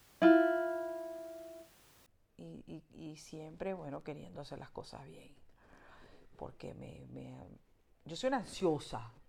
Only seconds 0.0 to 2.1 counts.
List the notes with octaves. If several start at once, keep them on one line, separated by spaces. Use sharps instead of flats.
E4 F4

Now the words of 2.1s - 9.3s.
y, y, y siempre, bueno, queriendo hacer las cosas bien. Porque me, me, yo soy una ansiosa,